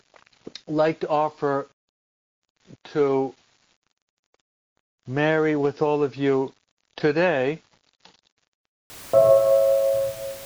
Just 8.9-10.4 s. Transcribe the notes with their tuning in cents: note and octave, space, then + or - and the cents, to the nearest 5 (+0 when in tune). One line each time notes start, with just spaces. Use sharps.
C#5 -25 E5 -5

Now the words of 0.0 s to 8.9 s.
like to offer to Mary with all of you today